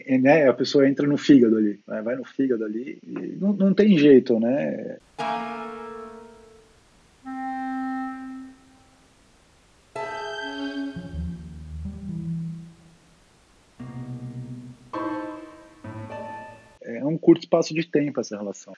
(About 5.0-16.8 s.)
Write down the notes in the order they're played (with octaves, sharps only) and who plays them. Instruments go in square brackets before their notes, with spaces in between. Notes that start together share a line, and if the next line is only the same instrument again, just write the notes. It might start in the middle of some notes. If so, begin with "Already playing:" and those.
[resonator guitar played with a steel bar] A3 A#3 A#4 G#5
[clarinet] C4
[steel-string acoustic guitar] G#4 E5 A5 [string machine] G6
[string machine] C#4
[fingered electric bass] F3
D#2
G3
E3
[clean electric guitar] C2 B2 A#3
[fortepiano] D#4 E4 C5 A5 C6 C#6
A2
D5 D#5 A5